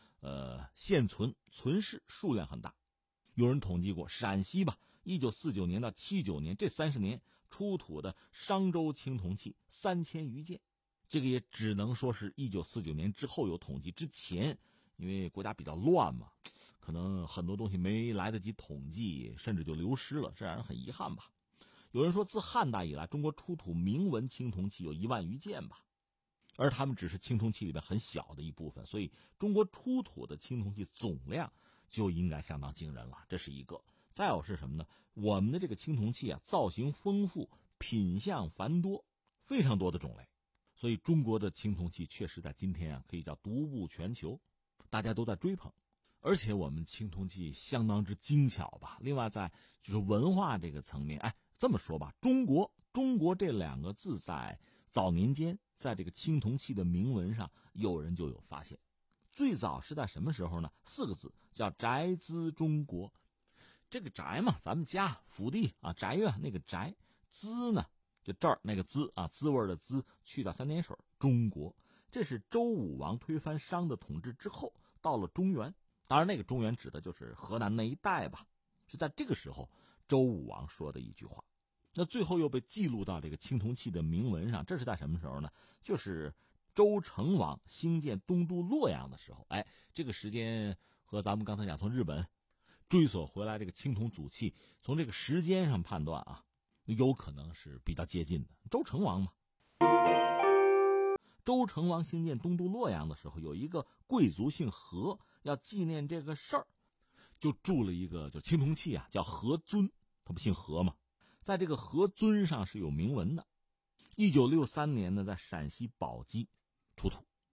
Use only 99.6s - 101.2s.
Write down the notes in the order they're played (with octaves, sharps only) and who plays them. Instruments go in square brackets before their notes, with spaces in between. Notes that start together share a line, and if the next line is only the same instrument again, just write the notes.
[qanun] F4 A#4 D6 [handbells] A#5
[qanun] A#4 C5 D#5
[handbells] G4 G5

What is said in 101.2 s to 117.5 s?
周成王兴建东都洛阳的时候，有一个贵族姓何，要纪念这个事儿，就铸了一个就青铜器啊，叫何尊，他不姓何吗，在这个何尊上是有铭文的。一九六三年呢，在陕西宝鸡出土。